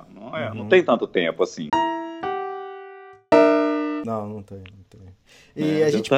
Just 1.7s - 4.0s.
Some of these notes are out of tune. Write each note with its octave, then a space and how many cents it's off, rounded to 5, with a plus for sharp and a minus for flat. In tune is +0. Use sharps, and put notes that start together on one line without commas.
E4 +5 A#5 +15
G4 -10 F#5 +5
D4 +30 A#4 +0 E5 +0